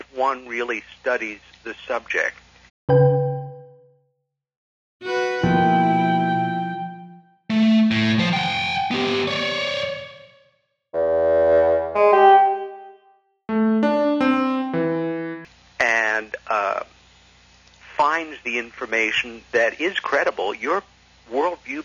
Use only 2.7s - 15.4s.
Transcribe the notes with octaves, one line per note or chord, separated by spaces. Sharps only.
C#3 B4 G5
F#4 B4
B2 F3 A#3 E4 G5
A3
A2
F3 C5
F#5 G5
B3 G4
C#5 D5
E2
G#3
G4
A3
D4
C4
E3